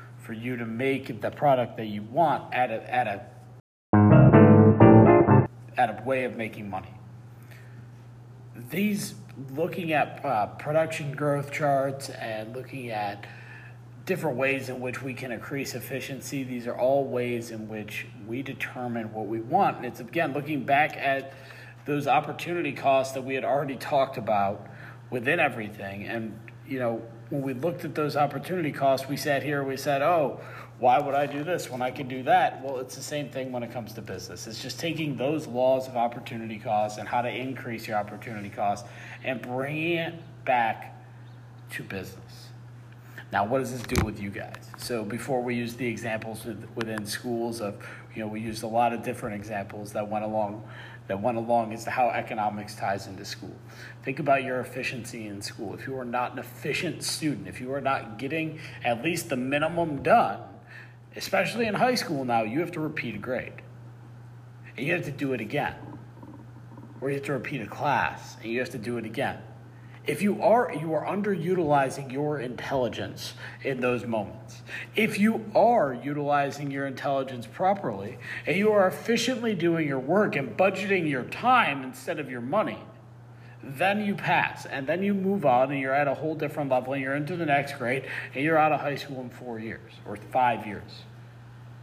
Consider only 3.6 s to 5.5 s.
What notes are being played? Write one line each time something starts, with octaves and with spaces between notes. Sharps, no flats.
G#2
C2 D#3 A#3 E5 F5
G#2 D3 E3 A3
A#1 A2 D4 G4 E5 A#5
D4 F4 G#4 E5
G#2 C3 A5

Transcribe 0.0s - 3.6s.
for you to make the product that you want at a, at a,